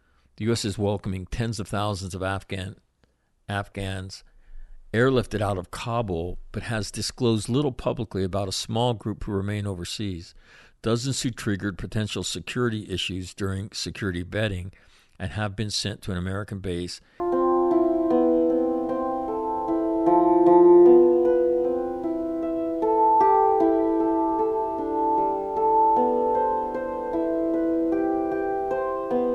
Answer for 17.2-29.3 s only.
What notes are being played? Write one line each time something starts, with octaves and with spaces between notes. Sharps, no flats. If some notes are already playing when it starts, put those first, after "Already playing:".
Already playing: D4 F4
C4
E4
B3
C4
C4
A4
E4
F3
F3
B3
B4
C4
E4
E5
A4
G4
E4
A4
A4
D4
G3
A4
B3
C5
C5
E4
B4
G4
G4
C5
B3